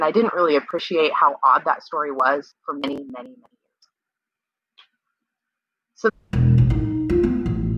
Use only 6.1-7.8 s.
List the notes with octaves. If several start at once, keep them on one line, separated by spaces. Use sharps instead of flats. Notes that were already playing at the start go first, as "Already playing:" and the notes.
E1
A1
D#4
F4
B3
A1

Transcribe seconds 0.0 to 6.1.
I didn't really appreciate how odd that story was for many, many, many years. So